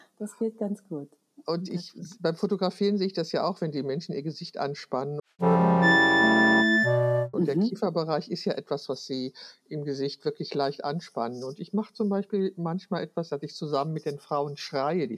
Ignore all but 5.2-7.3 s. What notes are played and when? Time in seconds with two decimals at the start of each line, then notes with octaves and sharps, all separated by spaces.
5.42 F#2 C#3 F3 G3 A4
5.59 G#3
5.82 E4 A6
6.21 A3
6.84 B2 D5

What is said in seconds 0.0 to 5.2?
Das geht ganz gut. Und ich, beim Fotografieren sehe ich das ja auch, wenn die Menschen ihr Gesicht anspannen.